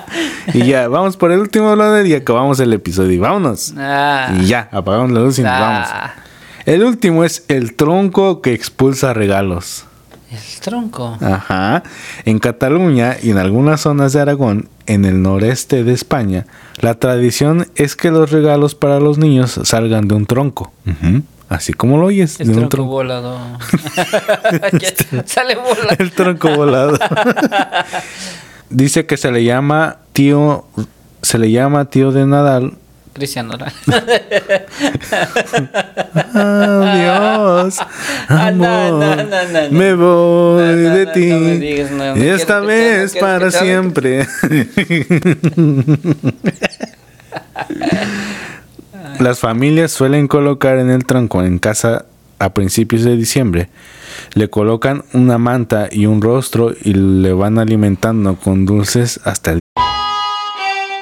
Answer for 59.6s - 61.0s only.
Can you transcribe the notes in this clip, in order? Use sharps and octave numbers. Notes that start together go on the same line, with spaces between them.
G#4 B5
G4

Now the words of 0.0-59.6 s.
Y ya, vamos por el último brother y acabamos el episodio. Y vámonos. Ah, Y ya, apagamos la luz y nos vamos. El último es el tronco que expulsa regalos. el tronco. Ajá. En Cataluña y en algunas zonas de Aragón, en el noreste de España, la tradición es que los regalos para los niños salgan de un tronco. Así como lo oyes, El de un tronco tronco. Que Sale volando. El tronco volado. Dice que se le llama tío, se le llama tío de Nadal. Cristian Nodal. Adiós, Ah, no, amor. no, no, no, no. Me voy de ti. y esta vez para siempre. Las familias suelen colocar en el tronco en casa a principios de diciembre. Le colocan una manta y un rostro y le van alimentando con dulces hasta el